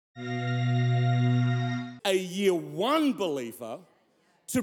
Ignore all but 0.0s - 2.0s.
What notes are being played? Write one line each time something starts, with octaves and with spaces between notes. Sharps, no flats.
B2 F5 A#6